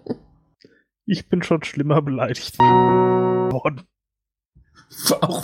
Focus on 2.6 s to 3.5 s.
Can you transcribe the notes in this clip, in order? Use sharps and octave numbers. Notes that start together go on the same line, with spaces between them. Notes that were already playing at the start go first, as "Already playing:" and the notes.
Already playing: B2 A#5
F#3
F#3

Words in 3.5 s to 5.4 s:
worden. Auch